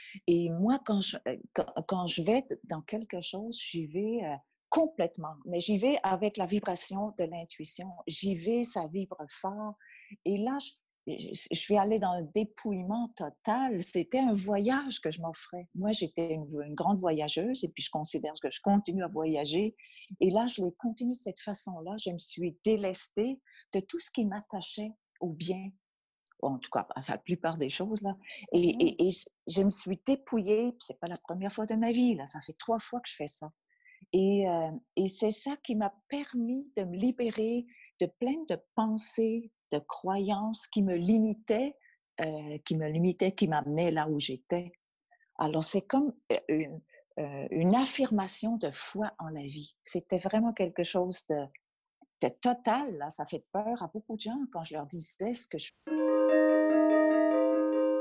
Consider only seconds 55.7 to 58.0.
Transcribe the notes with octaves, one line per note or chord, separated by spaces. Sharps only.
D#4 C#5
C5
G#4 C5
C5
D#4 D#5
G#4 D#5
D#4 E5
G#4 D#5
D#4 E5
G#4 C5
D#4
G#4 C5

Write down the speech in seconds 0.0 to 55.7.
et moi, quand je, euh, quand, je vais dans quelque chose, j'y vais complètement. Mais j'y vais avec la vibration de l'intuition. J'y vais, ça vibre fort. Et là, je, je suis allée dans le dépouillement total. C'était un voyage que je m'offrais. Moi, j'étais une, grande voyageuse et puis je considère que je continue à voyager. Et là, je l'ai continué de cette façon-là. Je me suis délestée de tout ce qui m'attachait au bien, en tout cas, à la plupart des choses là. Et, mmh. et, et je me suis dépouillée. C'est pas la première fois de ma vie là. Ça fait trois fois que je fais ça. Et, euh, et c'est ça qui m'a permis de me libérer de plein de pensées de croyances qui me limitaient, euh, qui me limitaient, qui m'amenaient là où j'étais. Alors c'est comme euh, une, euh, une, affirmation de foi en la vie. C'était vraiment quelque chose de, de, total. Là, ça fait peur à beaucoup de gens quand je leur disais ce que je